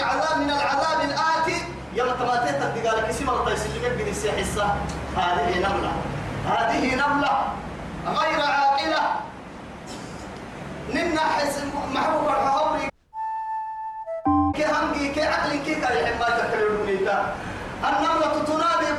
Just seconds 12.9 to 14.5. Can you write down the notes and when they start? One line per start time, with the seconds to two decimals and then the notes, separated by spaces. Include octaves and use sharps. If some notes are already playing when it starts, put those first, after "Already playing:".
13.14 A5
14.06 E5
14.25 F2 D4 G5 C6